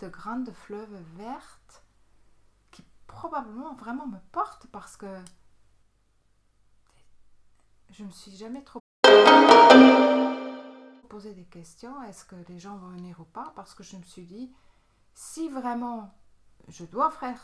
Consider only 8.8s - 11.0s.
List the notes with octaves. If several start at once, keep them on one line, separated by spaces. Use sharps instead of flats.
G#3 C5
C#4 D#4
E3 A#4
C4 C5 D5